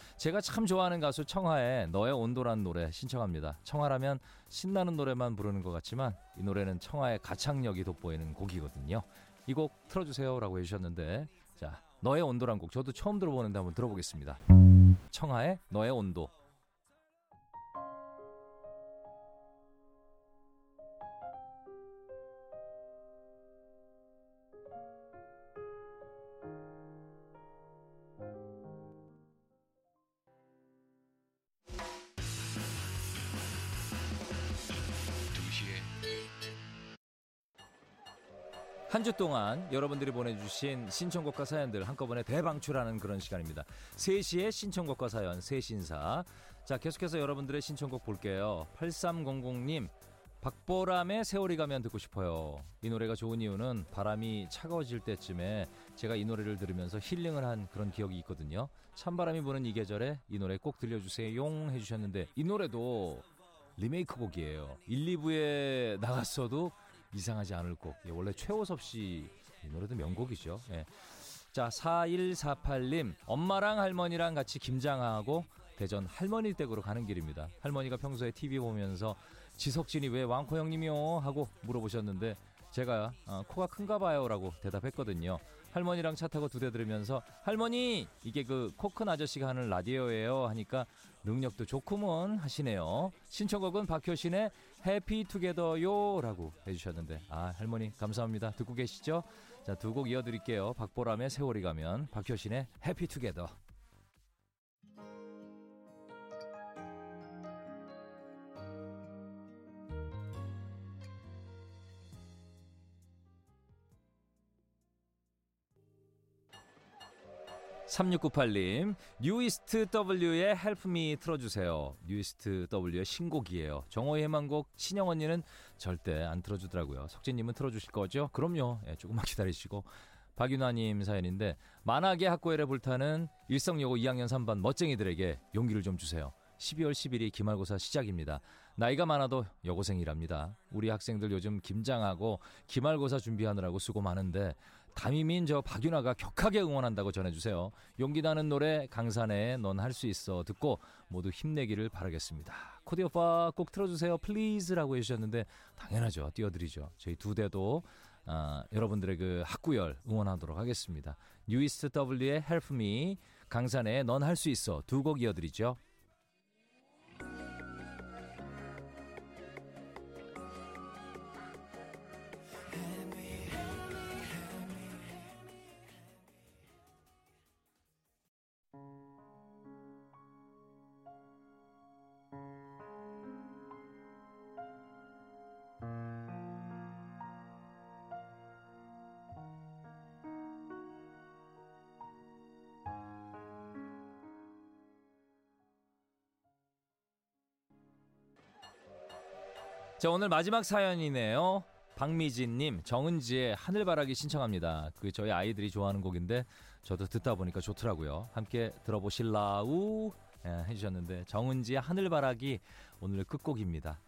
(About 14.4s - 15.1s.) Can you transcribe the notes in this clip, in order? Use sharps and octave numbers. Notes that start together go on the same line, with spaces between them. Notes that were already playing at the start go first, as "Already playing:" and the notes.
F#2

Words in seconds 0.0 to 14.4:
제가 참 좋아하는 가수 청하의 너의 온도란 노래 신청합니다. 청하라면 신나는 노래만 부르는 것 같지만 이 노래는 청하의 가창력이 돋보이는 곡이거든요. 이 곡 틀어주세요 라고 해주셨는데 자, 너의 온도란 곡 저도 처음 들어보는데 한번 들어보겠습니다.